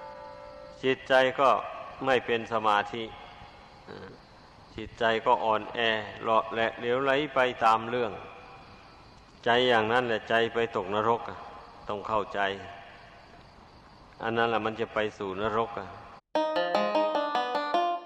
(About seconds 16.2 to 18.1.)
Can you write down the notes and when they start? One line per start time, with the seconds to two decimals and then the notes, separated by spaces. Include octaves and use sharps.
16.35 D#4
16.56 F3
16.75 G#3
16.95 D#4
17.15 D4
17.35 B3
17.55 D4
17.74 F4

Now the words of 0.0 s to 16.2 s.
จิตใจก็ไม่เป็นสมาธิจิตใจก็อ่อนแอเลาะและเลี้ยวไหลไปตามเรื่องใจอย่างนั้นแหละใจไปตกนรกต้องเข้าใจอันนั้นแหละมันจะไปสู่นรก